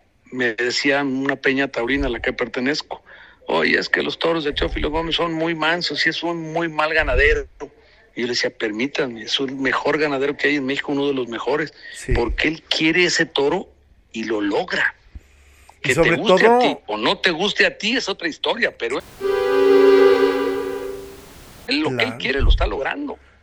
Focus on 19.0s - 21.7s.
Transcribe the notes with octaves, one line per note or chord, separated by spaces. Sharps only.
C#4 G4 G#4 A#4 B4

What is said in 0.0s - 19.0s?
me decía una peña taurina a la que pertenezco, oye, es que los toros de Teófilo Gómez son muy mansos y es un muy mal ganadero. Y yo le decía, permítanme, es el mejor ganadero que hay en México, uno de los mejores, porque él quiere ese toro y lo logra. Que te guste a ti o no te guste a ti es otra historia, pero